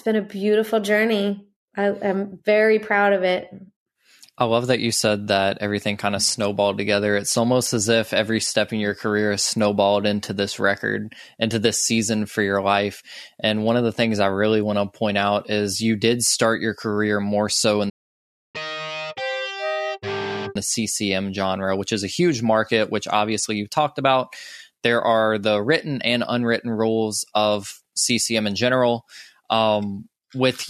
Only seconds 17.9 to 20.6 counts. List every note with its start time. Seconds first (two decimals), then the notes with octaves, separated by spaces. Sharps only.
18.56 A#4 D#5
19.18 G4 C5
19.60 D#5
20.03 G#2 D3 G4